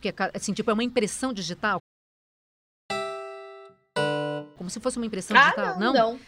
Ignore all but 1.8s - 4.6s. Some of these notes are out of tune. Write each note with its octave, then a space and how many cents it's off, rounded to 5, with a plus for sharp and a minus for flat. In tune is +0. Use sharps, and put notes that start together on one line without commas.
G4 +0 E5 +0
D3 +10 B4 -15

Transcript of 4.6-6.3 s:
Como se fosse uma impressão ah, digital? Não, não.